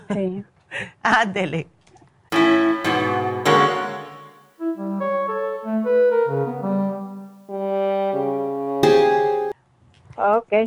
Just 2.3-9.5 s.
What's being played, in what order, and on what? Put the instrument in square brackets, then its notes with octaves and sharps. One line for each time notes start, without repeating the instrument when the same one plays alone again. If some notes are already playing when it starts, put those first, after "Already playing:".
[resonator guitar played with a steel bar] A2 C#4 E4
G#2 B2 B3
D3 G#3 A#3 C#4 F#4 C#5
[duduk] E4
G3
C#5
A4
A3
B4
A#4
C#3
B3
G3
[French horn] G3
C#3
[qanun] G4 G#4 C5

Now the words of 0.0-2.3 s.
Sí. Ándele.